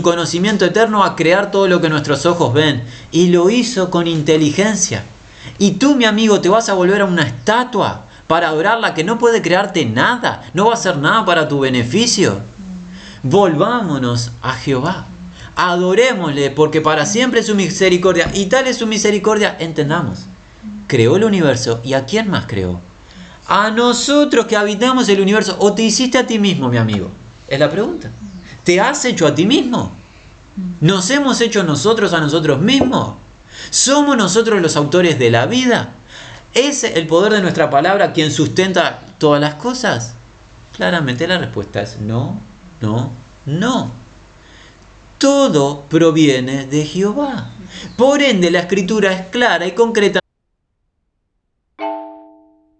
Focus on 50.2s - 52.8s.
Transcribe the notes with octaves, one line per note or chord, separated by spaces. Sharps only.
D#4 G#4 E5 G5 A5